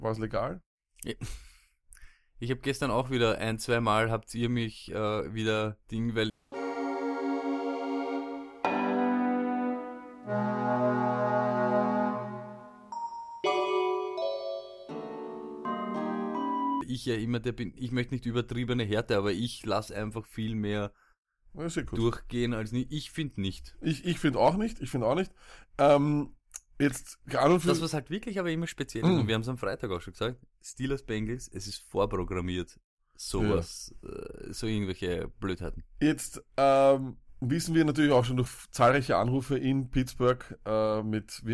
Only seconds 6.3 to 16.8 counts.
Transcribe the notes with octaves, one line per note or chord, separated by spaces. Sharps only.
C#4 G4 A#4 F5 C#7
G3 B3 D4 E4 B4
B2 G#3
A#5
F#4 G#4 D5 F#5 B5 D6
C#5 E5
A3 A#3 D4 F#4 B4
G3 A#3 D5 D#5 C6
D#4 G4 G#5
C#4 B5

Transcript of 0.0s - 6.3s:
War es legal? Ich habe gestern auch wieder ein, zwei Mal habt ihr mich äh, wieder Ding, weil